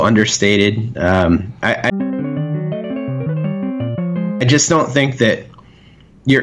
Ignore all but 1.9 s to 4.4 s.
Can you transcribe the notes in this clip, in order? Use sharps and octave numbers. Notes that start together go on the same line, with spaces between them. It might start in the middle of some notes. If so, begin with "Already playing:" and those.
Already playing: G3
C4 C#5
C5
D3
C#5
D#3 D5
F#3
A3 D#5
D5
C4
C#5
C3
A#4
D#3 B4
C5
G3 C#5
C4
A#2 D5
F3 C#5
G#3 C5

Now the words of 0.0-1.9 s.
understated. Um, I,